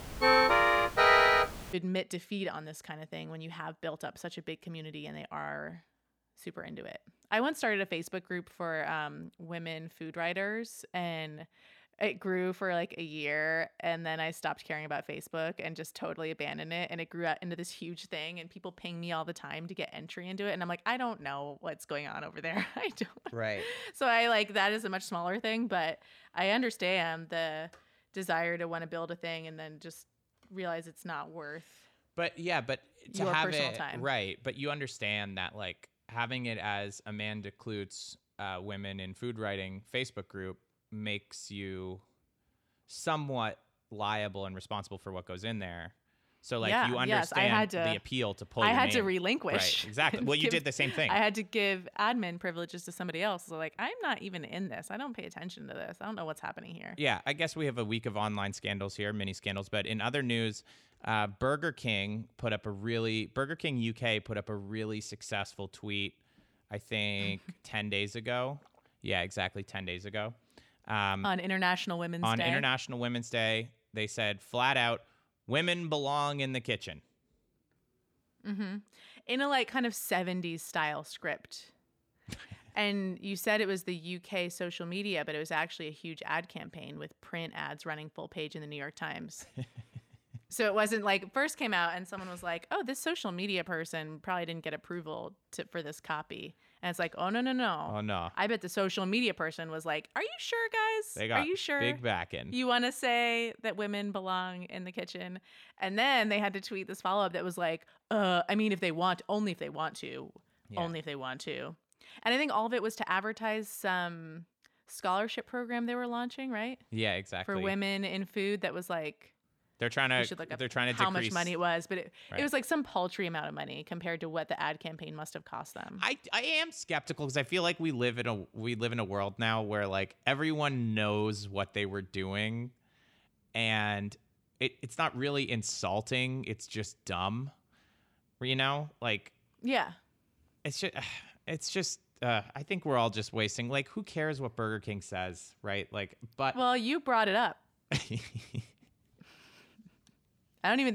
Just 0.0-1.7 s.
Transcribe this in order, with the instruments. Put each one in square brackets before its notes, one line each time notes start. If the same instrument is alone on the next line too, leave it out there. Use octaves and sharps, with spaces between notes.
[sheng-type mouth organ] C4 A4 C#6
F4 G#4 A#4 D5 A#5
G#4 A#4 B4 D#5 E5 G5